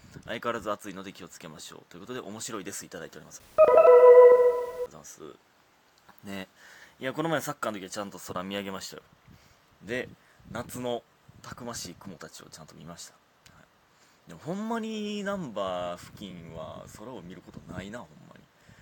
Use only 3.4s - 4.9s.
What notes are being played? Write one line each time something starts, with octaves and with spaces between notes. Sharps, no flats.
D#5
B4
E5
B4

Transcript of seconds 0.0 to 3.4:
相変わらず暑いので気をつけましょう。ということで、面白いです。いただいております。